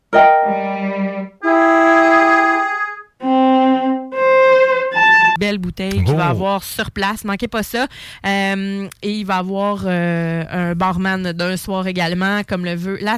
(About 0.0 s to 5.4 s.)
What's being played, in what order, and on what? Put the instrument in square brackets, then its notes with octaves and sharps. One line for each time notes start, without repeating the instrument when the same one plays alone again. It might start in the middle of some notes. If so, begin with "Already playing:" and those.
[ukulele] A#4 D#5 G5
[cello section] G3
[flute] E4 [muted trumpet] G4 [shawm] G#4
[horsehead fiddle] C4
C5
A5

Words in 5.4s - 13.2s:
belles bouteilles qu'il Oh. va avoir sur place. Manquez pas ça. Euh, et il va avoir euh, un barman d'un soir également, comme le veut la